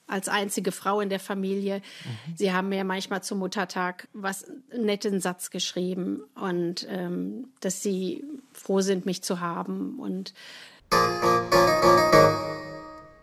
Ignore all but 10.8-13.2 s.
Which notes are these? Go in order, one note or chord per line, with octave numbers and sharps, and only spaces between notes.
A#2 F3 A#3 F4 G#4
A#2 F3 A#3
A#2 F3 A#3 C#4 F4
D#4
A#2 F3 A#3 C#4
D#4
G#2 D#3 F#3 A#3 D#4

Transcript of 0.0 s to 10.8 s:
Als einzige Frau in der Familie. Mhm. Sie haben mir manchmal zum Muttertag was einen netten Satz geschrieben und ähm, dass sie froh sind, mich zu haben und